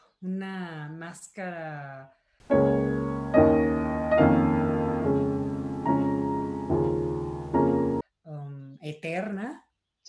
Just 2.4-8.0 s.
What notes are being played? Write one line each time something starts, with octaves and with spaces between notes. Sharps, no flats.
C#2 C#3 A#3 C#4 C#5
D#2 D#3 A#3 C#4 D#5
D#5
F2 D#3 A#3 C#4 F5
F2 C#3 G#3 C#4
F2 C#3 F3 G#3 C#4 A#5
D#2 C#3 F3 C#4
F2 C#3 F3 A#3 C#4 A#5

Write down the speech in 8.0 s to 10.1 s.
um, eterna,